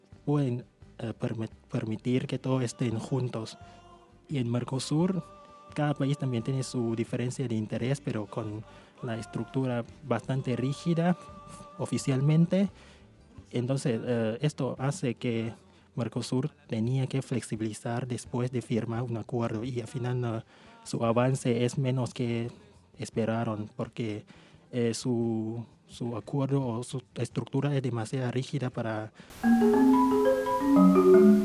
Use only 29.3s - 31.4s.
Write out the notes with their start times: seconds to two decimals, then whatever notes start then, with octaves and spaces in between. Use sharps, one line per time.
29.44 A#3
29.61 G#4
29.74 C4
29.93 B5
30.11 G#4
30.25 C5
30.46 B5
30.61 C#4
30.76 F#3
30.95 F#4
31.14 G#3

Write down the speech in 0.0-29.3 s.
pueden eh, permitir que todos estén juntos. Y en Mercosur, cada país también tiene su diferencia de interés, pero con la estructura bastante rígida oficialmente. Entonces, eh, esto hace que Mercosur tenía que flexibilizar después de firmar un acuerdo y al final su avance es menos que esperaron porque eh, su, su, acuerdo o su estructura es demasiado rígida para